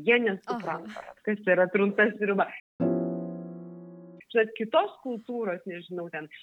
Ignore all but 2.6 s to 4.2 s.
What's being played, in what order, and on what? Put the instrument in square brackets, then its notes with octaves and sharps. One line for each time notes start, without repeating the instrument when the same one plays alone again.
[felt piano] F3 B3 C#4 E4 F4 G4